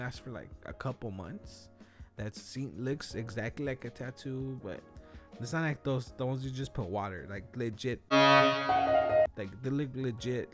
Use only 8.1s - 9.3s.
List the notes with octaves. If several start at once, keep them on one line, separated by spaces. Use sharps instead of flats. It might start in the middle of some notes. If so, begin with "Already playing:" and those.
Already playing: C#3 D#5
F#5
F5
D#5
F5
D#5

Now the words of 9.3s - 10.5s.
like they look legit